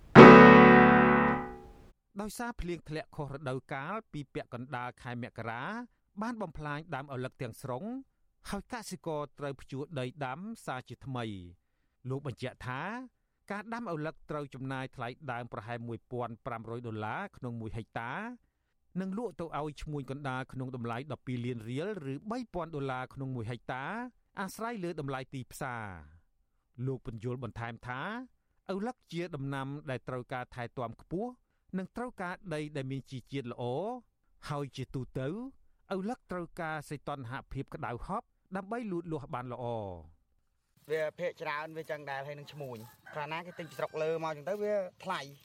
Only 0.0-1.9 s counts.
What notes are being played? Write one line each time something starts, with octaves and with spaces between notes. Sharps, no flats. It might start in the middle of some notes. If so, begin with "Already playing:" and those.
D2 F#3 A3 B3 F#4